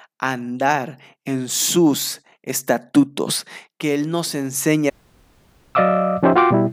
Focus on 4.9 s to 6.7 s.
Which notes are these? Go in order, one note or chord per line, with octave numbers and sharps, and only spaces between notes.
F#3 D5 D#5 F5 D6 E6
F3 C#4 D#4 G4 C5 E5
F4 F#4 F5 G5 C6 D6
B2 G3 E4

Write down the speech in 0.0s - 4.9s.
a andar en sus estatutos, que Él nos enseña.